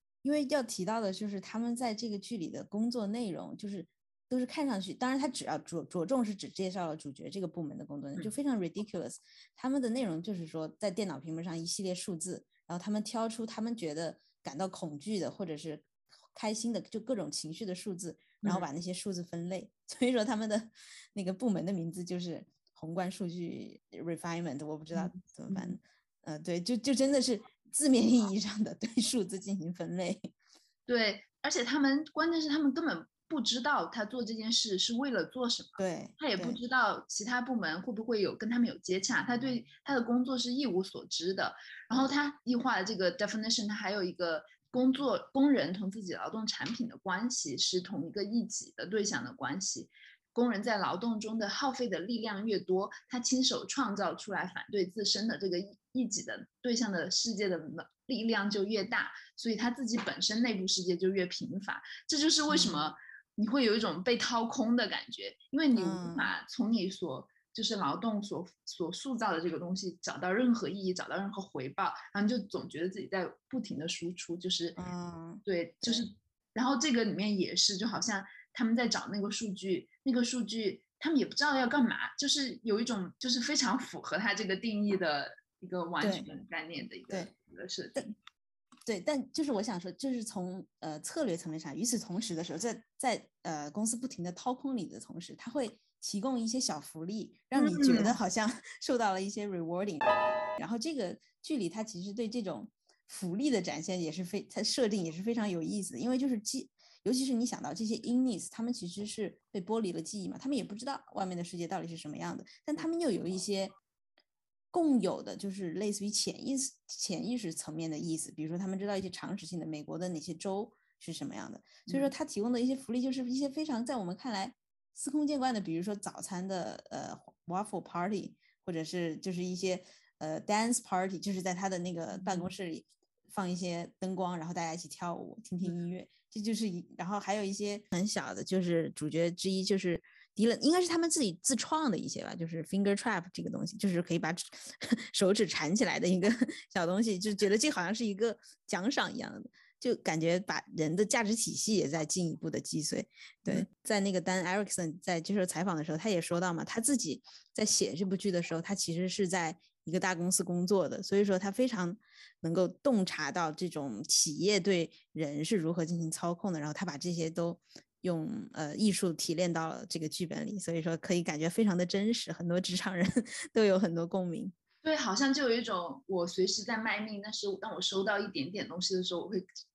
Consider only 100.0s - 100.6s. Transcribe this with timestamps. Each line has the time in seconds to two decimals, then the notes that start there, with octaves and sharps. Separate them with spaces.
100.01 A5
100.04 G#5
100.06 D#5
100.09 B5